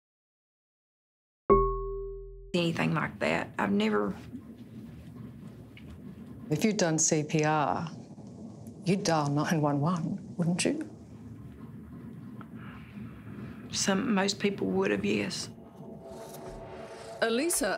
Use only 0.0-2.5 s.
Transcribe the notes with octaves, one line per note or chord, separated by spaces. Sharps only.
E1 G4